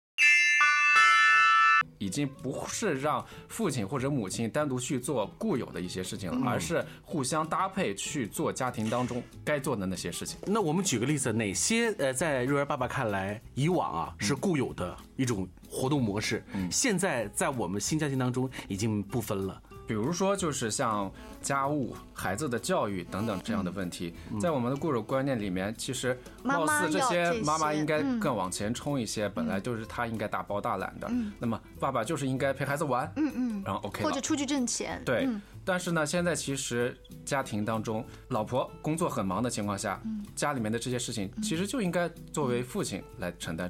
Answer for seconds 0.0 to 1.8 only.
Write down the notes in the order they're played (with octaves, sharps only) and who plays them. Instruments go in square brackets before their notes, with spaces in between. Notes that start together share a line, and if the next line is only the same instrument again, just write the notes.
[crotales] A6 C7 D7 E7 F7
D6 F#6
E6 F#6 A6 C7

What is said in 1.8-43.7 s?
已经不是让父亲或者母亲单独去做固有的一些事情了，而是互相搭配去做家庭当中该做的那些事情。那我们举个例子，哪些呃，在瑞儿爸爸看来，以往啊是固有的一种活动模式，现在在我们新家庭当中已经不分了。比如说，就是像家务、孩子的教育等等这样的问题，在我们的固有观念里面，其实貌似这些妈妈应该嗯更往前冲一些，本来就是她应该大包大揽的。那么爸爸就是应该陪孩子玩，嗯嗯，然后 OK 或者。出去挣钱？对，嗯但是呢，现在其实家庭当中，老婆工作很忙的情况下，家里面的这些事情其实就应该作为父亲来承担。